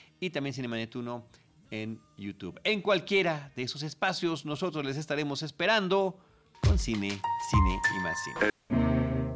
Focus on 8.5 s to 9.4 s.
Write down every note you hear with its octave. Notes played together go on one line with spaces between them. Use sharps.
D#2 C3